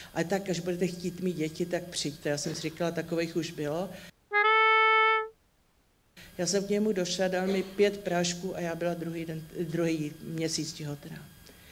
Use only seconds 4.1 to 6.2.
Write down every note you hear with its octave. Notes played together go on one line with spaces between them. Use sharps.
G#4
A4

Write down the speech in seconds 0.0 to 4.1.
a tak, až budete chtít mít děti, tak přijďte. Já jsem si říkala, takových už bylo.